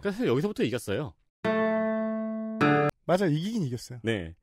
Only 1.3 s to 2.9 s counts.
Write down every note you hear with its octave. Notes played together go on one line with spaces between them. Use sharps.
A3
D3 G#4